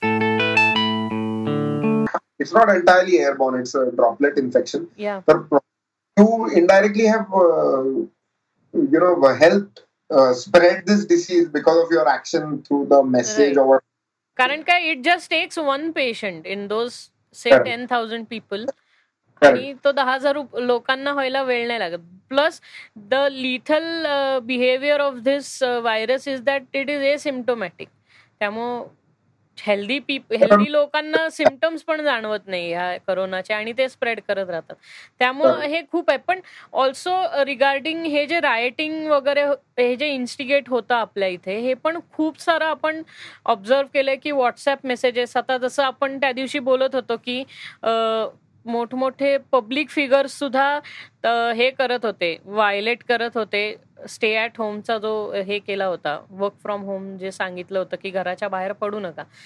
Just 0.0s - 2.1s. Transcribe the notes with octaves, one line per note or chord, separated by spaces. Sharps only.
A2 A4
A4
A3 B4
A5
A2 B5
A2
D3
A3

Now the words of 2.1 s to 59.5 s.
it's not entirely airborne it's a droplet infection या तर you indirectly have you know help spread this disease because of your action through the message right. कारण काय it just takes one patient in those say ten thousand people आणि तो दहा हजार लोकांना व्हायला वेळ नाही लागत. Plus the lethal behaviour of this virus is that it is asymptomatic त्यामुळं हेल्दी पीप हेल्दी लोकांना सिमटम्स पण जाणवत नाही ह्या करोनाचे आणि ते स्प्रेड करत राहतात. त्यामुळं हे खूप आहे. पण ऑल्सो रिगार्डिंग हे जे रायटिंग वगैरे हो, हे जे इन्स्टिगेट होतं आपल्या इथे हे पण खूप सारं आपण ऑब्झर्व केलंय की व्हॉट्सअप मेसेजेस आता जसं आपण त्या दिवशी बोलत होतो की मोठमोठे पब्लिक फिगर्स सुद्धा हे करत होते वायलेट करत होते. स्टे ॲट होमचा जो हे केला होता वर्क फ्रॉम होम जे सांगितलं होतं की घराच्या बाहेर पडू नका